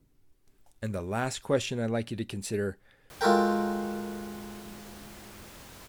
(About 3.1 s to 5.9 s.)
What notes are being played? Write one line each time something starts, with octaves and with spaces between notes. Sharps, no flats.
G#3 F4 F#4 A4 A#4 G5